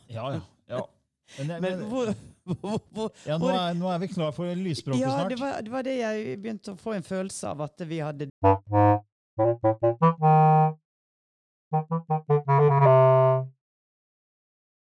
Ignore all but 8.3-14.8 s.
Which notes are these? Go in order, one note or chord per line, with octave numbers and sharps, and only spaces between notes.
G2
G#2
A2
A#2
A2
A#2
E3
D#3
D#3
E3
D#3
D3
C#3
D3
C#3
C#3
C3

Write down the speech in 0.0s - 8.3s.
Ja, ja. ja. Men, Men men, hvor, hvor, hvor, ja, nå, er, nå er vi klar for lysspråket Ja, snart. det var, det var det jeg begynte å få en følelse av, at vi hadde